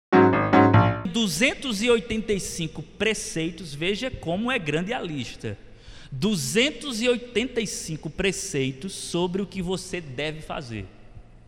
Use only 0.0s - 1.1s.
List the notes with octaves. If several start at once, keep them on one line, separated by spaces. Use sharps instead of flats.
G#2 F#3 C#4 F#4
G#1
G#2 F#3 C#4 F#4
A#1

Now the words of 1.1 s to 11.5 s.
285 preceitos, veja como é grande a lista. 285 preceitos sobre o que você deve fazer.